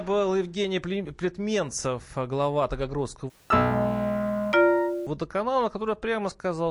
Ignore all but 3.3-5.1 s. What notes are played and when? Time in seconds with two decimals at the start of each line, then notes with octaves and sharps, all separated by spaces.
3.50 B1 E6
3.70 G#3
4.53 F4 D5 A#5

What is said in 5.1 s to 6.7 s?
водоканала, который прямо сказал,